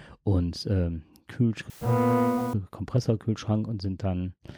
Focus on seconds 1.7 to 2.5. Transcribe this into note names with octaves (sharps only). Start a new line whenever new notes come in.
A#2 B3